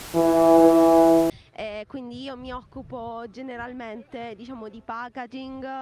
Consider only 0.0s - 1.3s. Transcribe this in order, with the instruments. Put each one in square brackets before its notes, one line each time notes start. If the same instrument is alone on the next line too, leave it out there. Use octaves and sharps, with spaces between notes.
[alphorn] E3
E3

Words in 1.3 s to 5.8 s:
e quindi io mi occupo generalmente diciamo di packaging